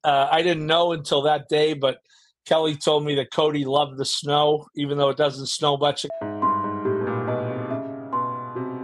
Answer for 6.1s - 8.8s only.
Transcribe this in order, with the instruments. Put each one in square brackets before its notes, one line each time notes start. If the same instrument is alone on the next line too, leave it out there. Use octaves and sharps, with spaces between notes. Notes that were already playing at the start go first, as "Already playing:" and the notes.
Already playing: [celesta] E5
[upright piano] G#2
[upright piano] G2 [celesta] C6
[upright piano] G#2
[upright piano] A2 [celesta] G4
[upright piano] B2
A#2
[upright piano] B2 [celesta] D#5
[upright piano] C3
[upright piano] C#3 [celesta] E5
[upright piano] B2 [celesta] C6
[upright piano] C3 [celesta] F#4